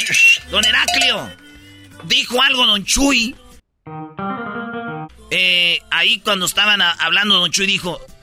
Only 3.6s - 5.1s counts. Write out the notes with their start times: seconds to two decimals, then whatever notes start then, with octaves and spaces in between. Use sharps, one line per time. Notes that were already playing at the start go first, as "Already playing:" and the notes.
3.87 D#3
4.19 G3
4.30 C4
4.37 A#3
4.46 G#3
4.55 A#3
4.73 A#3
4.88 D#3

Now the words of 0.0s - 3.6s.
Don Heraclio, dijo algo Don Chuy.